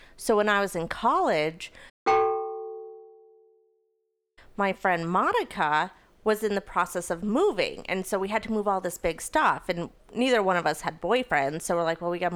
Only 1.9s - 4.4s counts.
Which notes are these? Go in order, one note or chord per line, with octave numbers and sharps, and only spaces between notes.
F#4 A4 G5 A#5 C#6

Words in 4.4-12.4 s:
my friend Monica was in the process of moving, and so we had to move all this big stuff, and neither one of us had boyfriends, so we're like, well, we got to